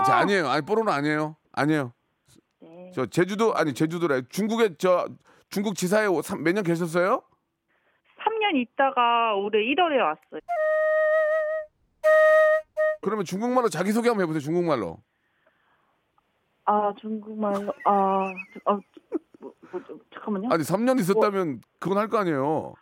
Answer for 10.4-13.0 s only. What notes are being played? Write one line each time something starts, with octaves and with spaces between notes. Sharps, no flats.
F5
D#5
D#5
D#5